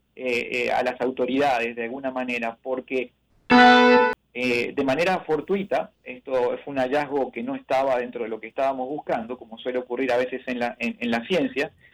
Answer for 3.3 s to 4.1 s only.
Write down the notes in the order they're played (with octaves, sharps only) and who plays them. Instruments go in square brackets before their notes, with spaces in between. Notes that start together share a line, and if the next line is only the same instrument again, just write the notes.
[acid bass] B3 [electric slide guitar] A4 [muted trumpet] B4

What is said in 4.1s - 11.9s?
eh, de manera fortuita, esto fue un hallazgo que no estaba dentro de lo que estábamos buscando, como suele ocurrir a veces en la, en, la ciencia,